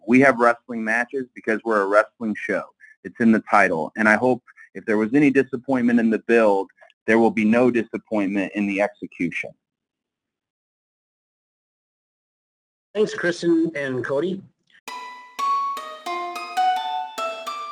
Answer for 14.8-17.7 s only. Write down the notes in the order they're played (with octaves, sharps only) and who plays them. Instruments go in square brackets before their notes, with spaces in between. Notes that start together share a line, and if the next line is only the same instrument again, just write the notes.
[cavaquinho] B5
C#6
D#5
F4
D#6
F#5
A5
E5
D6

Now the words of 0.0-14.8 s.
We have wrestling matches because we're a wrestling show. It's in the title. And I hope if there was any disappointment in the build, there will be no disappointment in the execution. Thanks, Kristen and Cody.